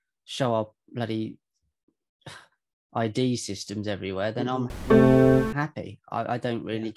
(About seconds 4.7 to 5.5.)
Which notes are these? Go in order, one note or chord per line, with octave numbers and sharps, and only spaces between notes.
C3 A3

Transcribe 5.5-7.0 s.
happy. I, I don't really Yeah.